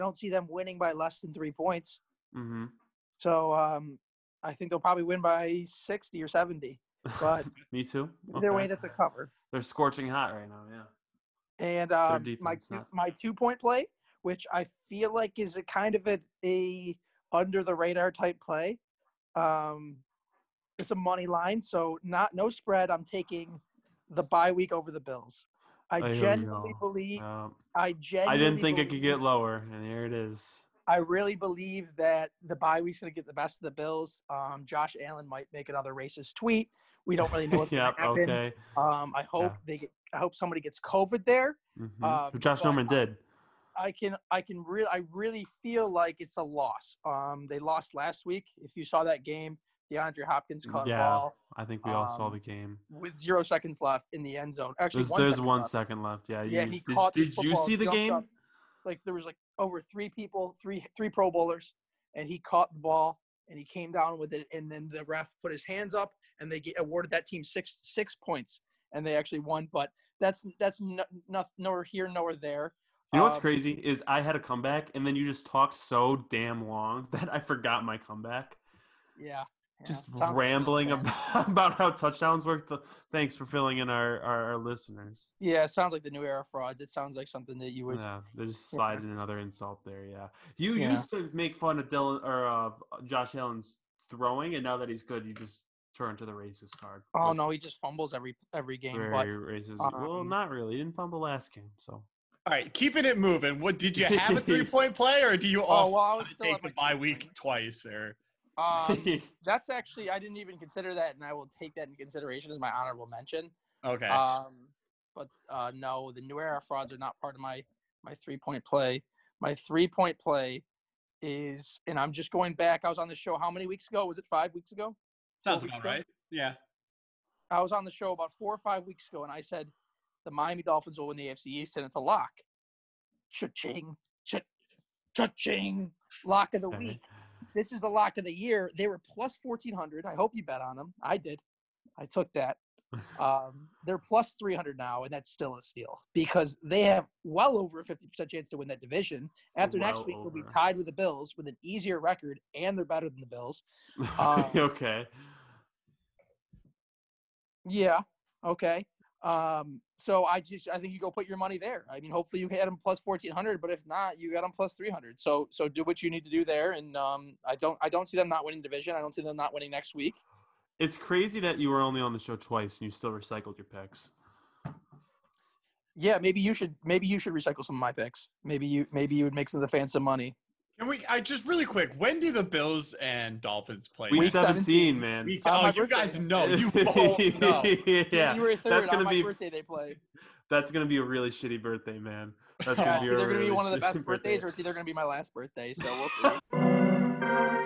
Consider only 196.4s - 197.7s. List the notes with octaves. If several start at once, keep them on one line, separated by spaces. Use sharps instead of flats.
D#3 F#3 G3 B3 F5
A#3 G4 A#4 C5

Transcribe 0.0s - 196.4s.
don't see them winning by less than three points. Mm-hmm. So um, I think they'll probably win by sixty or seventy. But Me too. either way, that's a cover. They're scorching hot right now. Yeah. And um, my two, my two point play, which I feel like is a kind of a, a under the radar type play. Um, it's a money line, so not no spread. I'm taking the bye week over the Bills. I you genuinely believe. Um, I I didn't think it could get lower, and here it is. I really believe that the bye week's going to get the best of the Bills. Um, Josh Allen might make another racist tweet. We don't really know what's yep. going to happen. Okay. Um, I hope Yeah. they get. I hope somebody gets COVID there. Mhm. Um, Josh Norman did. I can. I can really. I really feel like it's a loss. Um, they lost last week. If you saw that game, DeAndre Hopkins caught Yeah. ball I think we all saw um, the game. with zero seconds left in the end zone. Actually, There's, one there's second one left. second left. Yeah. Yeah, you, he did, caught the Did you see the game? up. Like there was like over three people, three three Pro Bowlers, and he caught the ball and he came down with it, and then the ref put his hands up and they get, awarded that team six six points. and they actually won. But that's that's no, no, nowhere here, nowhere there. You know what's Um, crazy is I had a comeback, and then you just talked so damn long that I forgot my comeback. Yeah. yeah. Just like rambling about, about how touchdowns work. Thanks for filling in our, our, our listeners. Yeah, it sounds like the new era frauds. It sounds like something that you would. Yeah, they just Yeah. sliding another insult there. Yeah, you Yeah. used to make fun of Dylan or uh, Josh Allen's throwing, and now that he's good, you just turn to the racist card. Oh no, he just fumbles every every game. very But racist. well, um, not really. He didn't fumble last game, so All right, keeping it moving. What did you have a three point play, or do you oh well, I want would still take the my bye week twice? Or Um, that's actually I didn't even consider that, and I will take that in consideration as my honorable mention. okay, Um, but uh, no, the new era frauds are not part of my my three point play. My three point play is, and I'm just going back. I was on the show how many weeks ago? Was it five weeks ago? sounds weeks about ago? right. Yeah. I was on the show about four or five weeks ago, and I said the Miami Dolphins will win the AFC East, and it's a lock. Cha-ching, cha- cha-ching, lock of the week. This is the lock of the year. They were plus fourteen hundred. I hope you bet on them. I did. I took that. Um, they're plus three hundred now, and that's still a steal because they have well over a fifty percent chance to win that division. After next Well week, they'll be tied with the Bills with an easier record, and they're better than the Bills. Um, okay. Yeah. Okay. Um, so I just I think you go put your money there. I mean, hopefully you get them plus fourteen hundred, but if not, you got them plus three hundred. So so do what you need to do there. And um, I don't I don't see them not winning division. I don't see them not winning next week. It's crazy that you were only on the show twice and you still recycled your picks. Yeah, maybe you should maybe you should recycle some of my picks. Maybe you maybe you would make some of the fans some money. Can we? I just really quick. When do the Bills and Dolphins play? Week, Week 17, 17, man. Week- On oh, you birthday. guys know. You both know. yeah, January third that's gonna my be birthday they play. that's gonna be a really shitty birthday, man. That's gonna it's be either a gonna be one of the best shitty birthdays or it's either gonna be my last birthday. So we'll